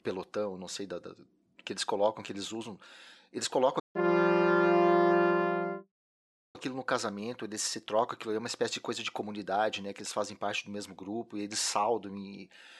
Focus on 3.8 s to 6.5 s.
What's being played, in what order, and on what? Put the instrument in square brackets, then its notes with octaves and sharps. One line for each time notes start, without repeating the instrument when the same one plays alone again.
[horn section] F3 G3 F4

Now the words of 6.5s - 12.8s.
aquilo no casamento, eles se trocam, aquilo é uma espécie de coisa de comunidade, né? Que eles fazem parte do mesmo grupo e eles saudam e